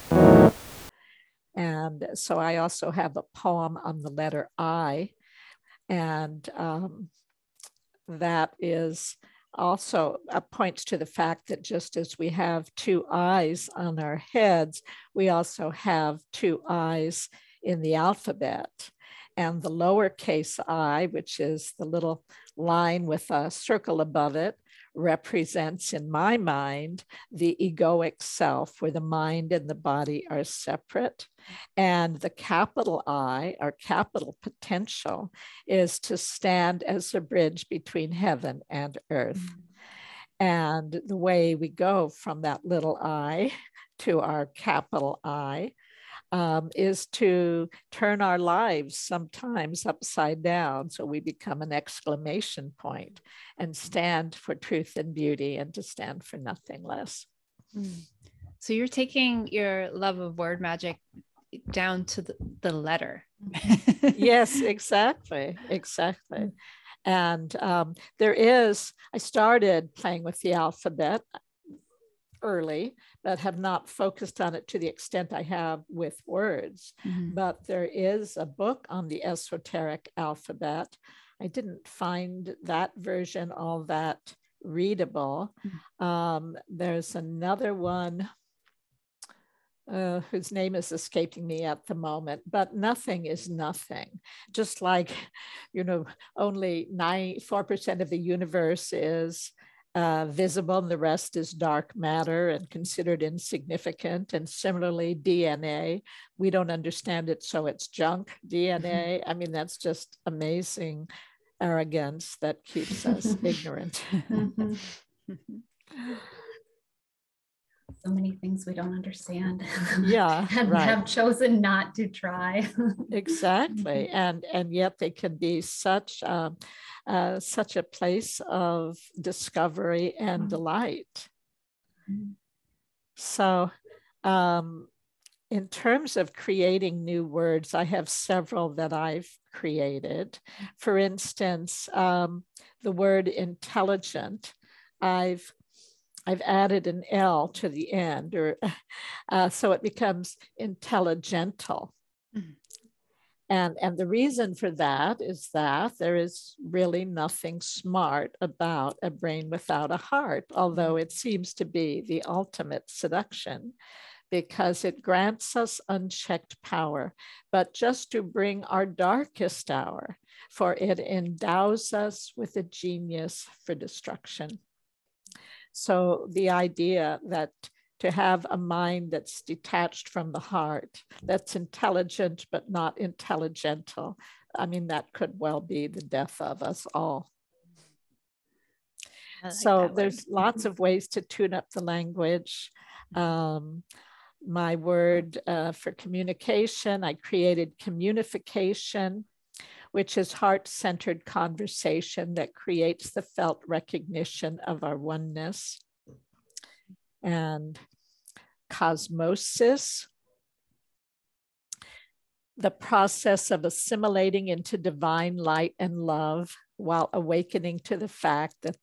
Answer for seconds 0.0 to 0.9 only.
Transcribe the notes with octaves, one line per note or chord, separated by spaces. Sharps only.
E2 A2 D#3 F#3